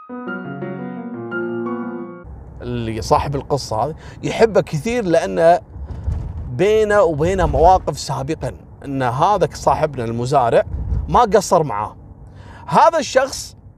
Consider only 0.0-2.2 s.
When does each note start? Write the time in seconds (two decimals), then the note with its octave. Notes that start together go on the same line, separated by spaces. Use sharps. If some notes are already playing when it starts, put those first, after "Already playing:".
Already playing: D#6
0.09 B3
0.27 F#3 F6
0.45 C#3
0.62 F#3
0.78 B3
0.96 A#3
1.14 A#2
1.31 F3 F6
1.49 A#2
1.65 B3 C#6
1.82 F3
2.00 F3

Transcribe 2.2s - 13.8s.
اللي صاحب القصة هذه يحبه كثير لأنه بينه وبينه مواقف سابقا إن هذا صاحبنا المزارع ما قصر معاه. هذا الشخص